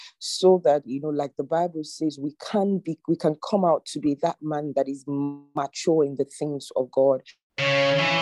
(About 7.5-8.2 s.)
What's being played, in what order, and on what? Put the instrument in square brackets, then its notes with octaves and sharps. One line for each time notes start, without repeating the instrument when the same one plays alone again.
[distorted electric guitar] C#3 [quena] C#5
[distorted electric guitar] E3